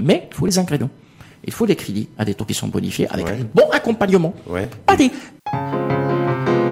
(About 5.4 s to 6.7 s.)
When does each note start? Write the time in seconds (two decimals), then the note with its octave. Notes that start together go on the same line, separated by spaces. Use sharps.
5.46 G#5
5.53 C#3 A5
5.72 F3 G#3 C4
5.90 C#3
6.09 F3 G#3 C4
6.27 C3
6.46 F3 G#3 B3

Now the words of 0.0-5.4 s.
Mais il faut les ingrédients. il faut des crédits à des taux qui sont bonifiés avec Ouais. un bon accompagnement. Ouais. Pas des,